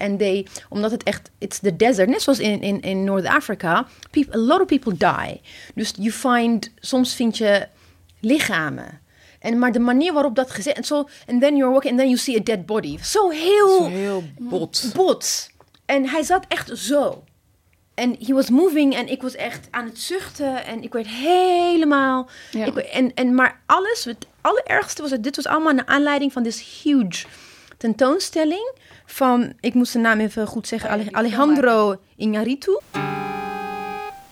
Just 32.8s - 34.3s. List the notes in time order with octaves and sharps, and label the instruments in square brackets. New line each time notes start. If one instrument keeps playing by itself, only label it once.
[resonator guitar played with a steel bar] F#2 D3 G3 [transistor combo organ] G#4 [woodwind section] G5